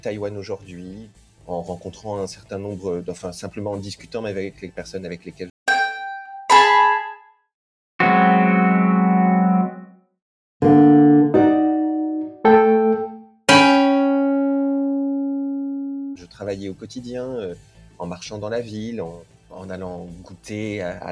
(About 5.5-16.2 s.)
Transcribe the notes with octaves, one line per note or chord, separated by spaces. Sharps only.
G5
G#4 A5 B5
F#3 G#3 B3 C4 F#4
D3 A#3
D#4 F#4 D5
A3 A4 G5
C#4 G5 B5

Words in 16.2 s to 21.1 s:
je travaillais au quotidien, euh, en marchant dans la ville, en, allant goûter à,